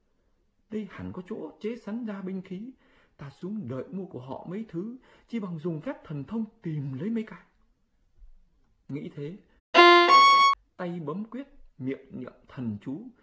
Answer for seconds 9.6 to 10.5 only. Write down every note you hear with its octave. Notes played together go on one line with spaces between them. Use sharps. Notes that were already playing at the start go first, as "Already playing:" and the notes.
F4
C#6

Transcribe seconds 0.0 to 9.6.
Đây hẳn có chỗ chế sắn ra binh khí, ta xuống đợi mua của họ mấy thứ, chỉ bằng dùng phép thần thông tìm lấy mấy cái. Nghĩ thế,